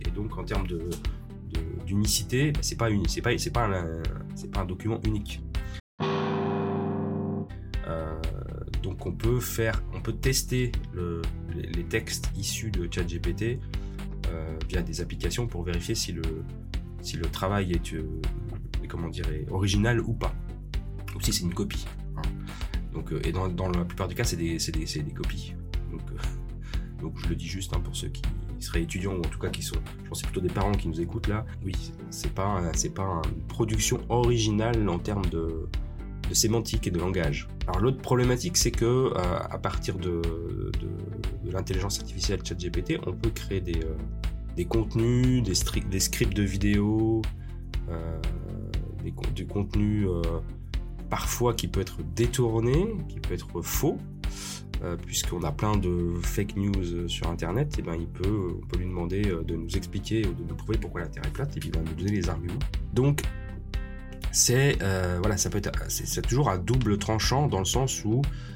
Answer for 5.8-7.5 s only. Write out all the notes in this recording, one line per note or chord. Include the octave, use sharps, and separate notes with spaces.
G2 D#3 A3 G4 B4 A#5